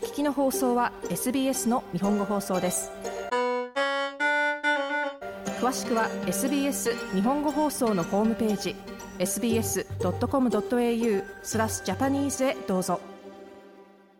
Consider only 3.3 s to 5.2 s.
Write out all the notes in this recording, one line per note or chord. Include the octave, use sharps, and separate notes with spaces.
B3
C#4
D4
D4
C#4
D4
C#4